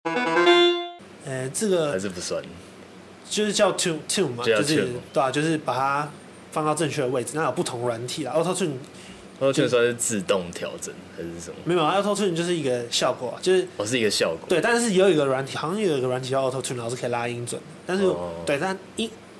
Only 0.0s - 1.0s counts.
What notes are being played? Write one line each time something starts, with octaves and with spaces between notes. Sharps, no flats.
E3
B3
E3
F3
F4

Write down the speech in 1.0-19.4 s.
呃，这个还是不算？就是叫 tune tune 嘛，就是对啊，就是把它 放到正确的位置。那有不同软体啦，auto tune auto tune 算是自动调整还是什么？没有 auto tune 就是一个效果啊，就是哦，是一个效果。对，但是也有一个软体，好像有一个软体叫 Auto Tune，然后是可以拉音准的。但是、哦对，但音